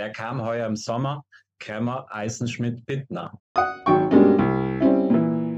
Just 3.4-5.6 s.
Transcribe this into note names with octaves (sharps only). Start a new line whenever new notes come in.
F#5 D#6
G#1 F#3 G5 C#6
G2 B2 G3 G#3 A#3 C#4
C2
G3 C4 C#4 E4
A#2 E3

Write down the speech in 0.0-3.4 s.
Wer kam heuer im Sommer? Kemmer, Eisenschmidt, Bittner.